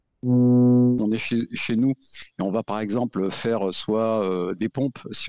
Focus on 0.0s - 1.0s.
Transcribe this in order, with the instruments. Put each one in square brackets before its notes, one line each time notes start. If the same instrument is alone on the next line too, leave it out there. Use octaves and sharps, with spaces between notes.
[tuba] B2